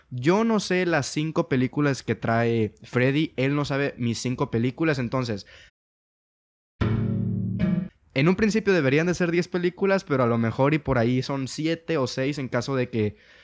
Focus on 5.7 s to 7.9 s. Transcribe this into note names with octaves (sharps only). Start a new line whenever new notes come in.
F#1 A2 C#3 F#3
E3 F#3 G#3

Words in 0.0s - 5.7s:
Yo no sé las 5 películas que trae Freddy. Él no sabe mis 5 películas. Entonces,